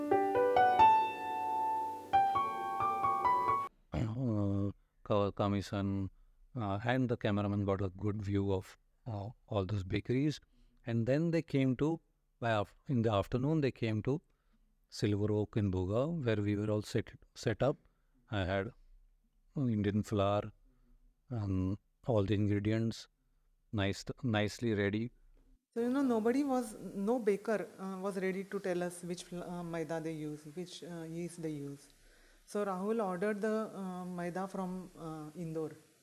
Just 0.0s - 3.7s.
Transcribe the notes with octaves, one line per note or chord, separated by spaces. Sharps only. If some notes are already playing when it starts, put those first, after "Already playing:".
Already playing: D4
G4
B4
F#5
A5
G5
C#6
D6
C#6
B5
C#6